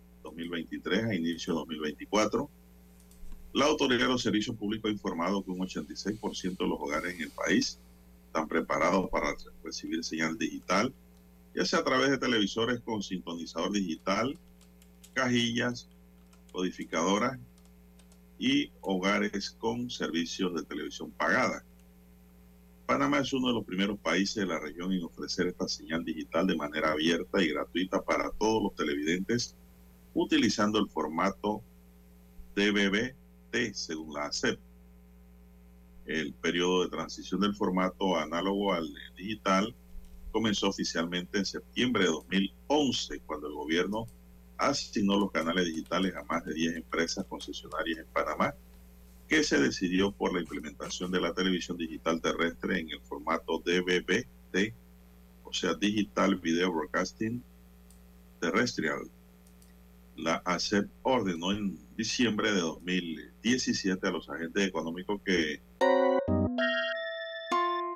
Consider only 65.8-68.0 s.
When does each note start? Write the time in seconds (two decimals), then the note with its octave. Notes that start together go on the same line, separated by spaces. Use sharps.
65.81 C4 F#4 C5 C#5 A#5 B5
66.28 F#2 G3 B3 D#4
66.58 E5 F6 G6 G#6 A#6
66.95 A6
67.51 F4 C#6